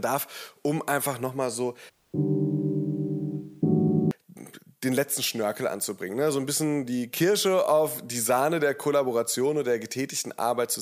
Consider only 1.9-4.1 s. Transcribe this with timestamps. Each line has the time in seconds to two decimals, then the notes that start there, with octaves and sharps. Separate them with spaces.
2.14 D#2 D3 G3
3.62 A1 G2 D#3 F#3 A3